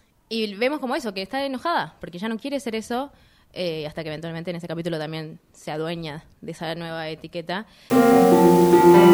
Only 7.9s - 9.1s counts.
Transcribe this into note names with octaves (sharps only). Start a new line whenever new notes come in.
A#3 C4
F#3
F3
F3
F3 G3